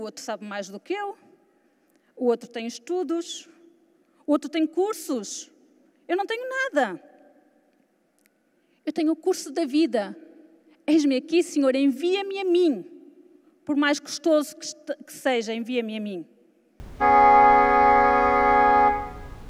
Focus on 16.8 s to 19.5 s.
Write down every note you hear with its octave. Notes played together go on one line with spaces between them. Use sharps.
B3 C#4 G#4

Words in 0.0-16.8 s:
outro sabe mais do que eu. O outro tem estudos. O outro tem cursos. Eu não tenho nada. Eu tenho o curso da vida. Eis-me aqui, Senhor, envia-me a mim. Por mais custoso que seja, envia-me a mim.